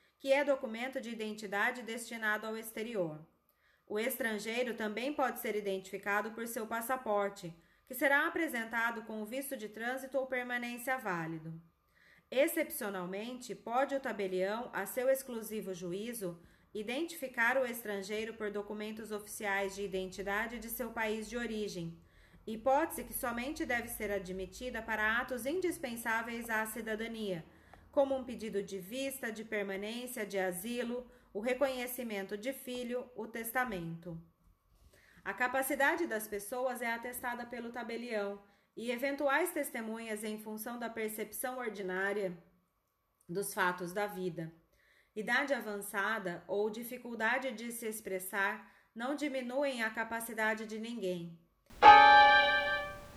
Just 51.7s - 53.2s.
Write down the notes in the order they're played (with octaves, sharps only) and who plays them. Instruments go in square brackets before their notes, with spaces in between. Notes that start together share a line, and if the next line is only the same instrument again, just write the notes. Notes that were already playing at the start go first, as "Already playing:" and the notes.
[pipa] C#4 G#4 A4 [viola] D5 G5